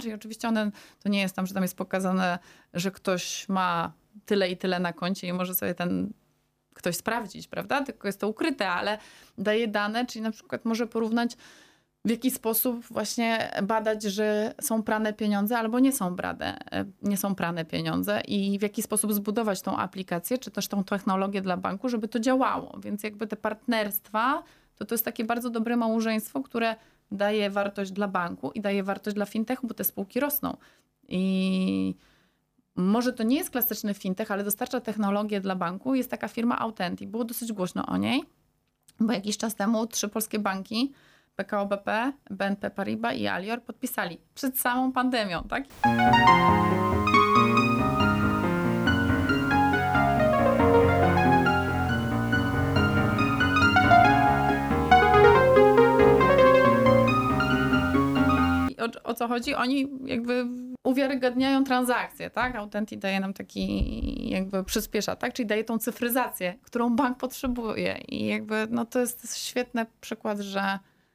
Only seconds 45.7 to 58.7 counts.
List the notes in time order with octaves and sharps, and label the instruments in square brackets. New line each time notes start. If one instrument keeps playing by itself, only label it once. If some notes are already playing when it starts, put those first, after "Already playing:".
[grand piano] A#2 [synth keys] G#5
[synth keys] F#5
[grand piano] C2
[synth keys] A#5
[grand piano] F3 [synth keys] C6
[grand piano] G#2
F#3
G#2
[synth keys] D#6
[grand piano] G#3 [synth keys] C#6
[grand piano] A#2 [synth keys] D#6
[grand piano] C3 [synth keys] D#6
[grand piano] C#2
[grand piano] G#2 [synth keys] F6
[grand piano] G#1
F3
A#2
[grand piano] F#2 [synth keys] F#6
[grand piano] G#1
[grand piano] C#3 [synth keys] F6
[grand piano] F#2 [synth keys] G#5
[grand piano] C#3 [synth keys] F#5
[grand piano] C#2 [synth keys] F5
[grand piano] A#2 [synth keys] D#5
[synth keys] C#5
[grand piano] A#1
[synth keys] C5
[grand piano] F#2 [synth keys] A#4
[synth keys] A#4
[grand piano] F#1
[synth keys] F5
[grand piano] F3 [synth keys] F#5
[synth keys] G#5
[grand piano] C3
[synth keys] G#5
[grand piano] F2 [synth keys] F6
[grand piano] F1
[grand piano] A#2 [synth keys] F#6
[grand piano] A#1
[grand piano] F#2 [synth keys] F#6
[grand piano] F#1
[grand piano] G#2 [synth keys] F6
[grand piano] A#1
[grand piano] C#3 [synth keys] D#6
[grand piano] F#2 [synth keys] F#6
[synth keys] D#6
[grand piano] G#2 [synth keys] F6
[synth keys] F#5
[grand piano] A#1
[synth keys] F5
[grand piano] C#3 [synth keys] G#5
[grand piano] C#2
[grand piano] C#3 [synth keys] G#5
[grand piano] D#2
[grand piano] D#2 [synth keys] F#5
[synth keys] G#4
[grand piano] F1 [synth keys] G#4
[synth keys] A#4
[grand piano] F#3 [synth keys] C5
[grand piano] C3 [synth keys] G#4
[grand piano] C3 [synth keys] A#4
[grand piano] C#2 [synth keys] G#4
[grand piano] F#3 [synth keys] C5
[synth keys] C#5
C5
[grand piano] C3 [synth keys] C#5
[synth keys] C5
[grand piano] A#2 [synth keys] C#5
[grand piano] A#1 [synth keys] C6
[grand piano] C3 [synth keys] D#6
[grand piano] C#2
[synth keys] F6
[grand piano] C3 [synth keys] F#6
[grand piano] F2 [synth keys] F6
[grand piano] C#3 [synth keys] C#6
[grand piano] F2 [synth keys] F6
[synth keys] D#6
[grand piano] F2
[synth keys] F6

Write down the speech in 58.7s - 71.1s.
I o, o, co chodzi? Oni jakby uwiarygadniają transakcje, tak? Authentic daje nam taki, jakby przyspiesza, tak? Czyli daje tą cyfryzację, którą bank potrzebuje i jakby, no to jest świetny przykład, że